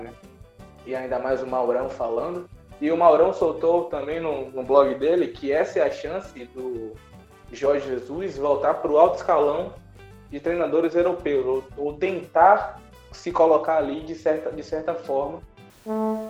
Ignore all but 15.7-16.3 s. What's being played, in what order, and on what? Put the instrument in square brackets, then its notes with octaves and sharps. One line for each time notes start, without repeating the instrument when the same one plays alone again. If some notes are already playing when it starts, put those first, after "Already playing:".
[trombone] A3